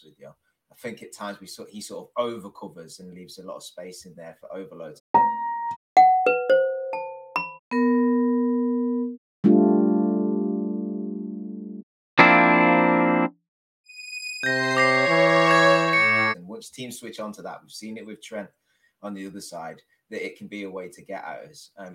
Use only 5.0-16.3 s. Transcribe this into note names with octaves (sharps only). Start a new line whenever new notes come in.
A#5
F#5
B4
C5
A5
B5
B3 A#4
G3 A3 D4 F4
F3 A#3 C4 D4 E4
D#7
C3 C5 G6 A#6 C7
C#5 D6 A#6 C7
E3
C#6 G#6
A2 C#7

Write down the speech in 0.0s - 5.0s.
with you. I think at times we sort he sort of overcovers and leaves a lot of space in there for overloads.